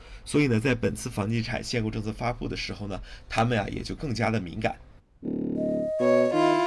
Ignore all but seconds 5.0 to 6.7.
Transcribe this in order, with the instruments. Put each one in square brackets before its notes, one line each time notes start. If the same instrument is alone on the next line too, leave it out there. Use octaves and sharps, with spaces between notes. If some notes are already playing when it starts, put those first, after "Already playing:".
[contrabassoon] D1
[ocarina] D#5
[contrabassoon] B2 [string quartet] C#5
[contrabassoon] D#3 [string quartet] E4 F4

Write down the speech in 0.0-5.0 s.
所以呢，在本次房地产限购政策发布的时候呢，他们呀也就更加的敏感。